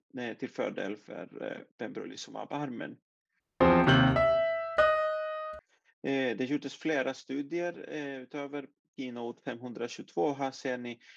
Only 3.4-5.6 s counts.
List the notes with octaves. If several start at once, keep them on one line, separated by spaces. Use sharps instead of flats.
E2 F3 C4
D#2 C3 G6 F#7
E5
D#5 F#6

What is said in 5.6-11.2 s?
Det gjordes flera studier utöver Keynote 522. Här ser ni